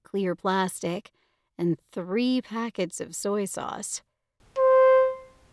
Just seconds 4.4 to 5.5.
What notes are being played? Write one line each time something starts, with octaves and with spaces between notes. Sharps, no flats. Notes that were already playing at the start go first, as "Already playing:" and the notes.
C5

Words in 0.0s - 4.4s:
clear plastic and three packets of soy sauce.